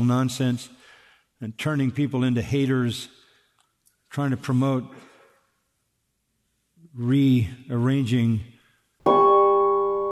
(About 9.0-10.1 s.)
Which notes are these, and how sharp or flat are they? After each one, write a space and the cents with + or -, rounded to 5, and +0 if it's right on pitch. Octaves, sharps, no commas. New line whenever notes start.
G3 +25 G#5 +40 C#6 +0